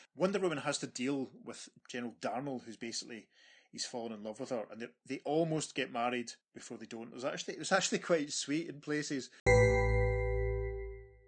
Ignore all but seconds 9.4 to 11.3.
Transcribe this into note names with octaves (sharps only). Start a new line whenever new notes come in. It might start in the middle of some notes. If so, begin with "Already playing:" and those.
A1 G4 B4 B6 C7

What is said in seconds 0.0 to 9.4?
Wonder Woman has to deal with General Darnell, who's basically he's fallen in love with her, and they, they almost get married before they don't. It was actually it was actually quite sweet in places.